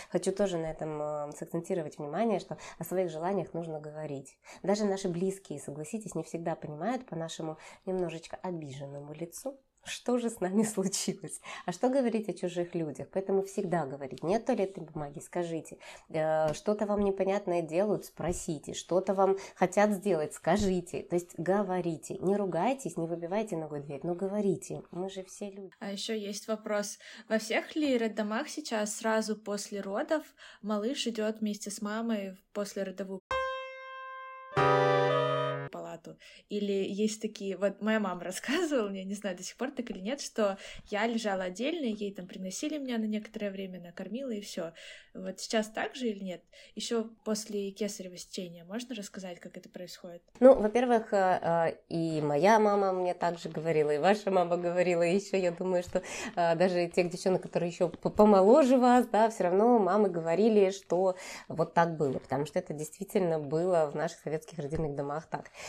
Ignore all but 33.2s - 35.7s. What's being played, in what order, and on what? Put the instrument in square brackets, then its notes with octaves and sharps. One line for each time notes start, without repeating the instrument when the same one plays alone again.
[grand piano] C5
[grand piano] C#3 D#6 [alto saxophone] G4 [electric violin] B4 D5
[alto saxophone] D#5